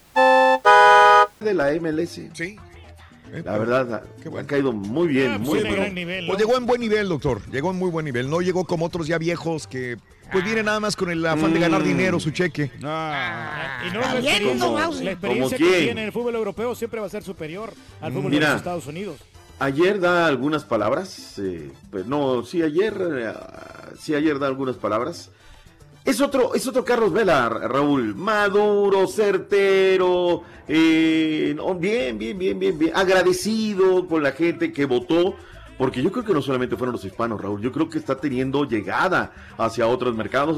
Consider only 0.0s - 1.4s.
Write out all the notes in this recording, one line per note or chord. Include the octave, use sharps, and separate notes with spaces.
C4 A5
G#4 B4 D#5